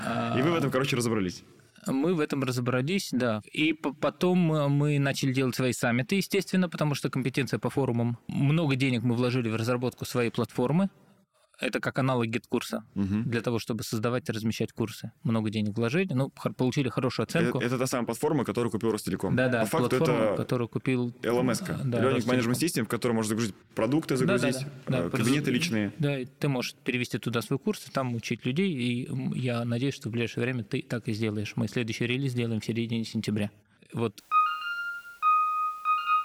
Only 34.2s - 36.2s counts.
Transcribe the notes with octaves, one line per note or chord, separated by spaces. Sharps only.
D#6
F6
F6
D#6
D#6
F6
D#6